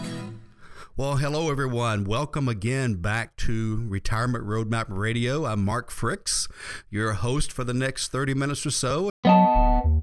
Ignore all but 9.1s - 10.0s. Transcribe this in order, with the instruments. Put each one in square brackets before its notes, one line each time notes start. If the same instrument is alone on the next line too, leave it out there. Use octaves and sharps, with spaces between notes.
[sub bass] F#3 [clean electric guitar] B3 D#5 A5
[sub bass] D1
D#2